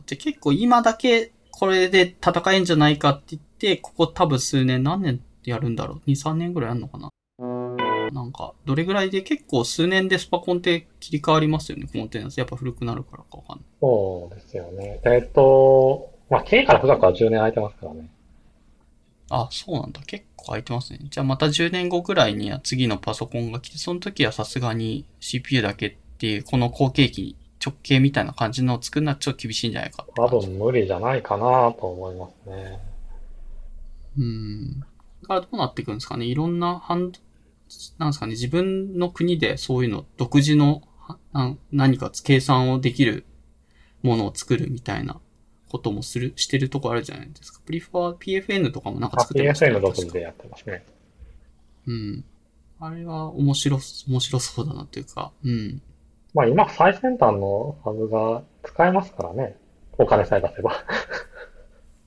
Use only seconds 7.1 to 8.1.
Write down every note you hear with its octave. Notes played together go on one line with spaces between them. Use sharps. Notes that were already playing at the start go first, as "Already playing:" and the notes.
B2
A2 B4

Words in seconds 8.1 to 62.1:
なんか、どれぐらいで結構数年でスパコンって切り替わりますよね、コンテナンス。やっぱ古くなるからかわかんない。そうですよね。えっと、まあ、K から深くは10年空いてますからね。あ、そうなんだ。結構空いてますね。じゃあまた10年後ぐらいには次のパソコンが来て、その時はさすがに CPU だけっていう、この後継機直径みたいな感じのを作るのはちょっと厳しいんじゃないか多分無理じゃないかなと思いますね。うん。だからどうなっていくんですかね。いろんななんですかね。自分の国でそういうの、独自の何か計算をできるものを作るみたいなこともする、してるとこあるじゃないですか。プリファー、PFN とかもなんかあ作ってました PFN よ独自でやってますね。うん。あれは面白、面白そうだなっていうか、うん。まあ今最先端のハブが使えますからね。お金さえ出せば。